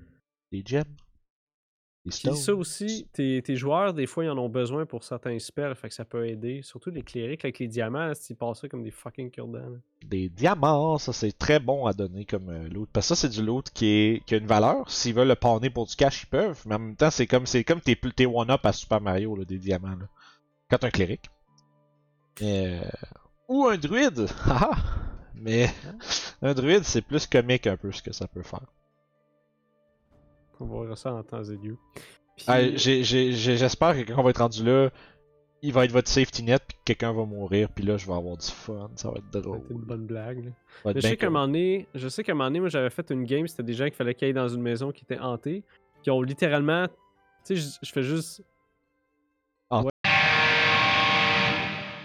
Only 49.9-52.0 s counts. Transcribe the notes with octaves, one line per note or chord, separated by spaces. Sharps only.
D#3 G3